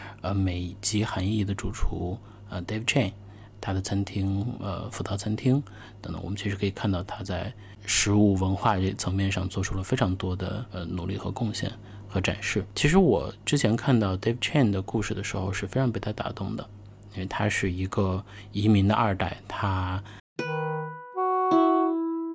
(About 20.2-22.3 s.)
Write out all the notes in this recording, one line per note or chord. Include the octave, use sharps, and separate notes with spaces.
D#3 B4
F#4
E4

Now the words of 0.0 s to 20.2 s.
呃，美籍韩裔的主厨 呃 Dave Chen，他的餐厅呃福涛餐厅等等，我们其实可以看到他在食物文化这层面上做出了非常多的呃努力和贡献和展示。其实我之前看到 Dave Chen 的故事的时候，是非常被他打动的。因为他是一个移民的二代，他